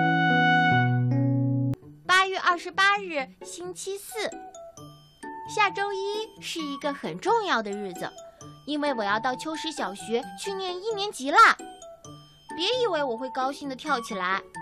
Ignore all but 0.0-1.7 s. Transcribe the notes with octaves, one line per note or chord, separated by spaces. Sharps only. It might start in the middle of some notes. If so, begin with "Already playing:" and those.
Already playing: E3 C#4 F#5
B3
B2
C#4